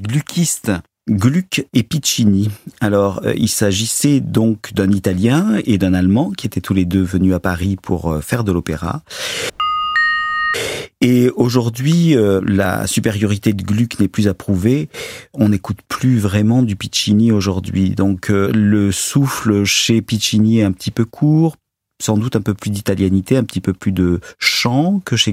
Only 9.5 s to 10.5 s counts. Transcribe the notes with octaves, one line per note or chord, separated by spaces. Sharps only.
D#6
A#6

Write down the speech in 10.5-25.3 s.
Et aujourd'hui, euh, la supériorité de Gluck n'est plus approuvée. On n'écoute plus vraiment du Piccini aujourd'hui. Donc, le souffle chez Piccini est un petit peu court sans doute un peu plus d'italianité, un petit peu plus de chant que chez